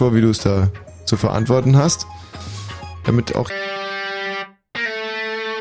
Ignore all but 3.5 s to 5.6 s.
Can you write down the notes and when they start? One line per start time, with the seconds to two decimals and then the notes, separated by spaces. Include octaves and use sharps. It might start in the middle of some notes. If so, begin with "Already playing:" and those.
Already playing: G3
4.76 A#3
4.86 A3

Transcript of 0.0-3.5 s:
vor, wie du es da zu verantworten hast, damit auch